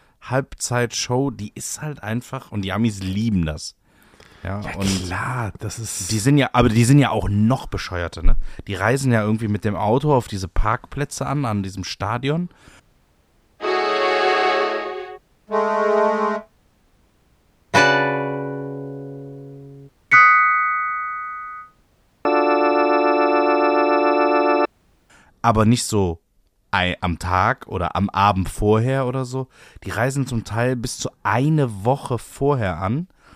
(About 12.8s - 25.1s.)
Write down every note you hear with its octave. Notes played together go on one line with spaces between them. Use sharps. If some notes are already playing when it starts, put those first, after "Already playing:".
A3 E4 F#4 G#4 C#5 D#5
G#3 A3
C#3 F#4 B4 D5 A5
D#6 F#6 B6 C#7
D4 F4 F#4 A4 D5 E6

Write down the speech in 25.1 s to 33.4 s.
aber nicht so am Tag oder am Abend vorher oder so. Die reisen zum Teil bis zu eine Woche vorher an